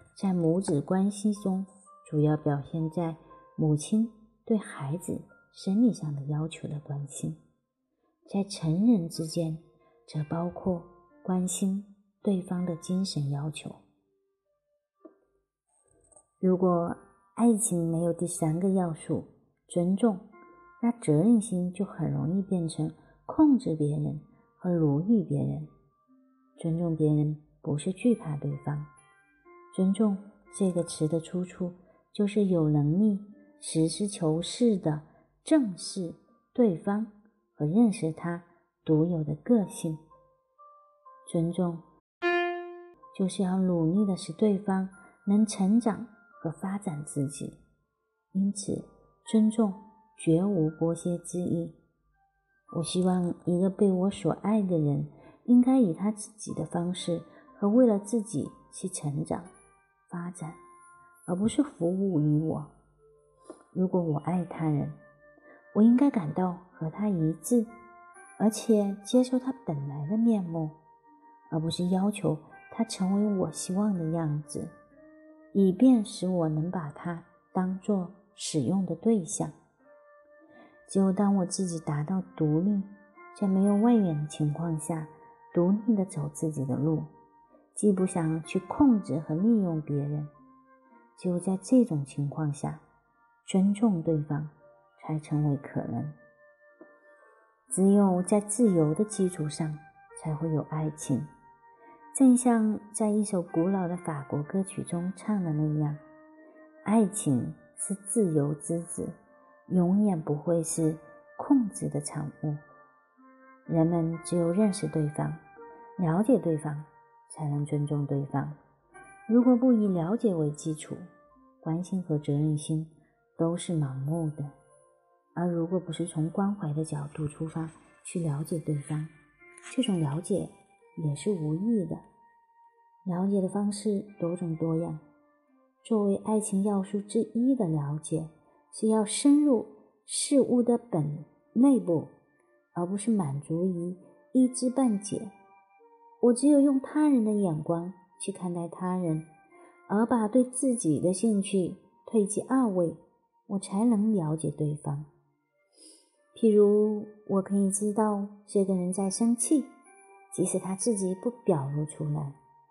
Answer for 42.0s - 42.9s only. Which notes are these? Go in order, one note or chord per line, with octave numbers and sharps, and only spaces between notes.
F4